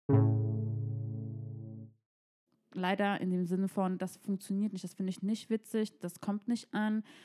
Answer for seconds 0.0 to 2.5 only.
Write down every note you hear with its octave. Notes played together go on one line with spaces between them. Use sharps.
A2 C#3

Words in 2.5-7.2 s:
leider in dem Sinne von, das funktioniert nicht, das finde ich nicht witzig, das kommt nicht an.